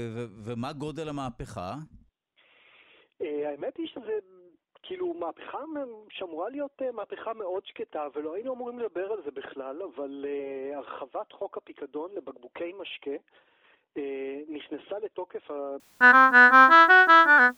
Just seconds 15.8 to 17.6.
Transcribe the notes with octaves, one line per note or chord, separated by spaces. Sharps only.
B3
C4
B3
C4
E4
F#4
E4
D4
B3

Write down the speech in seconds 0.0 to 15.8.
ומה גודל המהפכה. אה, האמת היא שזה כאילו מהפכה שאמורה להיות אה, מהפכה מאוד שקטה, ולא היינו אמורים לדבר על זה בכלל, אבל uh, הרחבת חוק הפיקדון לבקבוקי משקה uh, נכנסה לתוקף